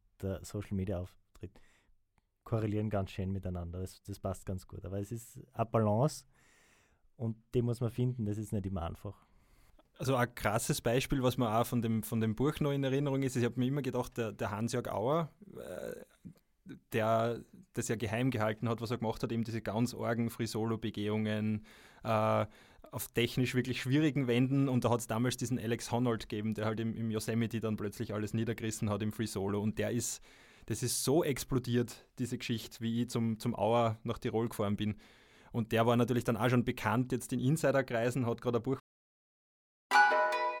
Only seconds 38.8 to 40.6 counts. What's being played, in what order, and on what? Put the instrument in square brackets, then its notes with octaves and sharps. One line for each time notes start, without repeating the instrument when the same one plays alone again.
[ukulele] G4 G#5 [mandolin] B5 D6 F#6
[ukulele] F4 A4 D#5
[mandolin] B4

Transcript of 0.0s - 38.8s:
der Social Media Auftritt korrelieren ganz schön miteinander. Das, das passt ganz gut. Aber es ist eine Balance und die muss man finden. Das ist nicht immer einfach. Also ein krasses Beispiel, was mir auch von dem, von dem Buch noch in Erinnerung ist, ich habe mir immer gedacht, der, der Hans-Jörg Auer, äh, der das ja geheim gehalten hat, was er gemacht hat, eben diese ganz argen Free-Solo-Begehungen äh, auf technisch wirklich schwierigen Wänden und da hat es damals diesen Alex Honnold gegeben, der halt im, im, Yosemite dann plötzlich alles niedergerissen hat im Free-Solo und der ist, das ist so explodiert, diese Geschichte, wie ich zum, zum Auer nach Tirol gefahren bin. Und der war natürlich dann auch schon bekannt jetzt in Insiderkreisen, hat gerade ein Buch